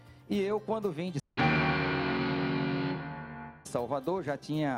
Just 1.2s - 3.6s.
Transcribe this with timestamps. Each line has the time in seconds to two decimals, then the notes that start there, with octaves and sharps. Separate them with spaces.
1.38 G1 D#2 C#3 F#3 G5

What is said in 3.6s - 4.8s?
Salvador, já tinha